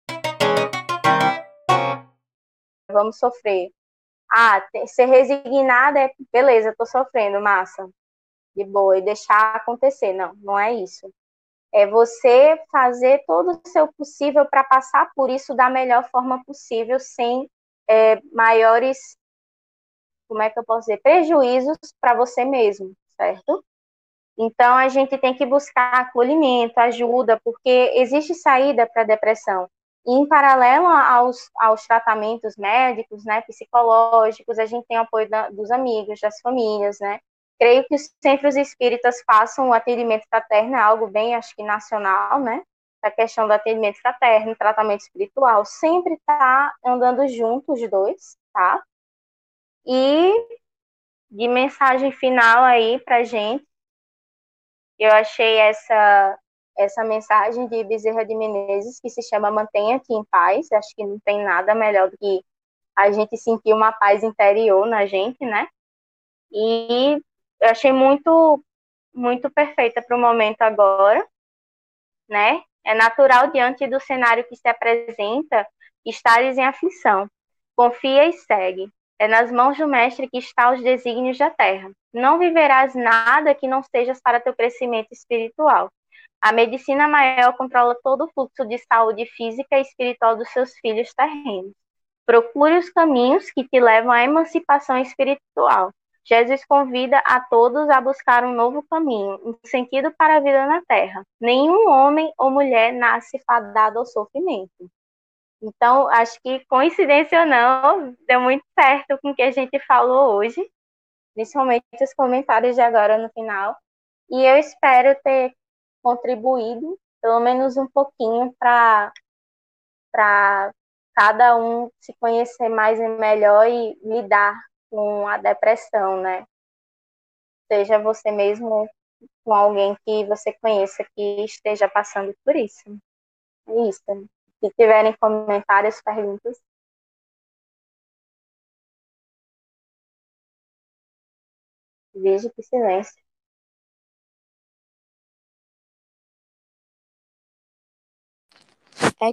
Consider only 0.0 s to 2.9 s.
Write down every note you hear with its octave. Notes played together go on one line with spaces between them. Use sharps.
E4
D#4
E3 G#3 C#4 D4
D#4
F#4
F4
D#3 G3 C4 E4
E4
C3 F3 A#3 C#4 F#4